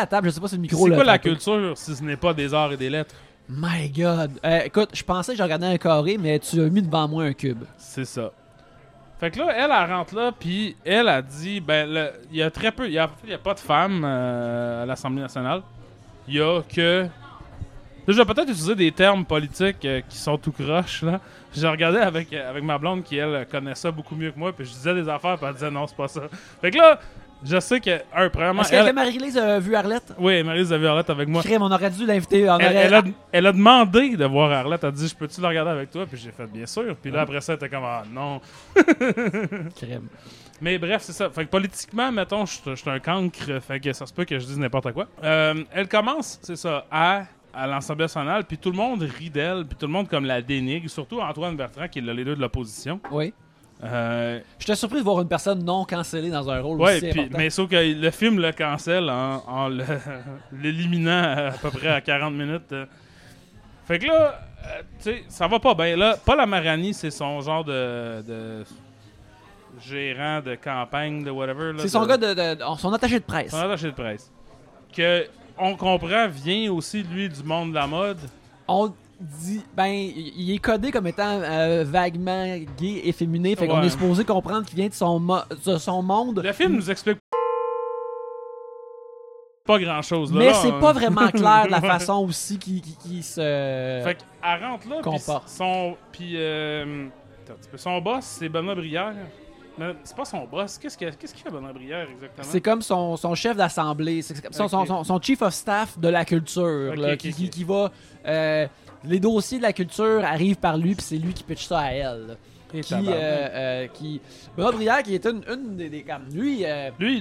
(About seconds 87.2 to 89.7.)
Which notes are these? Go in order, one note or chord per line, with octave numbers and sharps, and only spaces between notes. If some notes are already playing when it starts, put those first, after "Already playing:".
A#4 B4 A5 C6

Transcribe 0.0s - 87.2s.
table, je sais pas si le micro C'est quoi la frappé. culture si ce n'est pas des arts et des lettres? My God. Euh, écoute, je pensais que je regardais un carré, mais tu as mis devant moi un cube. C'est ça. Fait que là, elle, elle rentre là, puis elle a dit, ben, il y a très peu, il y a, il y a pas de femmes euh, à l'Assemblée nationale. Il y a que... Là, je vais peut-être utiliser des termes politiques euh, qui sont tout croches, là. J'ai regardé avec, euh, avec ma blonde qui, elle, connaît ça beaucoup mieux que moi, puis je disais des affaires, puis elle disait non, c'est pas ça. Fait que là, je sais que, un, premièrement, Est-ce que elle... Marie-Lise a vu Arlette? Oui, Marie-Lise Violette avec moi. Crème, on aurait dû l'inviter. Elle, aurait- elle a, elle a demandé de voir Arlette. Elle a dit Je peux-tu la regarder avec toi? Puis j'ai fait Bien sûr. Puis là, après ça, elle était comme Ah non. Crème. Mais bref, c'est ça. Fait que politiquement, mettons, je suis- je suis un cancre. Fait que ça se peut que je dise n'importe quoi. Euh, elle commence, c'est ça, à, à l'Assemblée nationale. Puis tout le monde rit d'elle. Puis tout le monde comme la dénigre. Surtout Antoine Bertrand, qui est le leader de l'opposition. Oui. Euh, J'étais surpris de voir une personne non cancellée dans un rôle ouais, aussi puis, important. mais sauf que le film le cancelle en, l'éliminant à peu près à 40 minutes. Fait que là, euh, tu sais, ça va pas bien. Là, Paul Amarani, c'est son genre de, de gérant de campagne, de whatever. C'est son de- gars de, de- de- son attaché de presse. Son attaché de presse. Que, on comprend, vient aussi, lui, du monde de la mode. On dit, ben, il est codé comme étant euh, vaguement gay et féminin, fait qu'on Ouais. est supposé comprendre qu'il vient de son, mo- de son monde. Le film nous explique